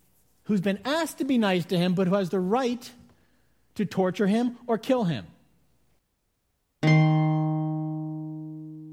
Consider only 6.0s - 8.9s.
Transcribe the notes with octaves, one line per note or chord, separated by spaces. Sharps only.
D#3 C6